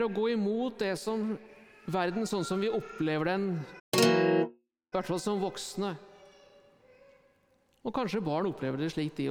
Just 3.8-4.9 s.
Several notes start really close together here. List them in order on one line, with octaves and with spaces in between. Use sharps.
F#3 A#3 E3